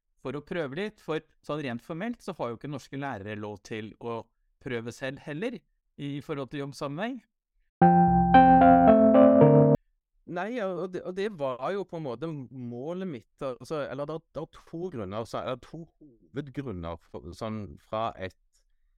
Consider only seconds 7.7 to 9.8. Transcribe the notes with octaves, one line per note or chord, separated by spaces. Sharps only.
F3 G5
C2
C4 G5
C4 F5
A3 E5
C4 D5
D3 A#4